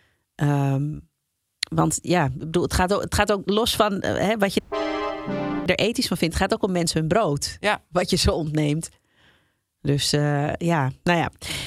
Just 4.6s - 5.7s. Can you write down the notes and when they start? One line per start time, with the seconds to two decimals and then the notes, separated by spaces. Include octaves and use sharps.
4.71 D#4 G4 G#4 D5 E5 C6
5.26 C#3 F3 G3 C4 D4